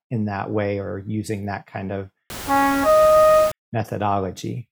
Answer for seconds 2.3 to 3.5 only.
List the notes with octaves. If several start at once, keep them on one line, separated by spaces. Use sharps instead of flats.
C#4
D#5